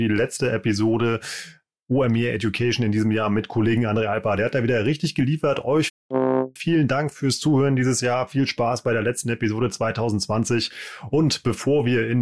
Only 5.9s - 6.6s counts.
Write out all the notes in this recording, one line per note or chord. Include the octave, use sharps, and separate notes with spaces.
C3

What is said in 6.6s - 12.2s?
vielen Dank fürs Zuhören dieses Jahr. Viel Spaß bei der letzten Episode 2020. Und bevor wir in